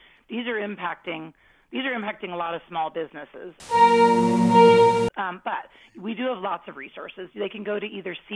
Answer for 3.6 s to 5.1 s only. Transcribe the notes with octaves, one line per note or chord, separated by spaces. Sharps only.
A#2 F#3 A#4
A#4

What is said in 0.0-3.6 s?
these are impacting these are impacting a lot of small businesses.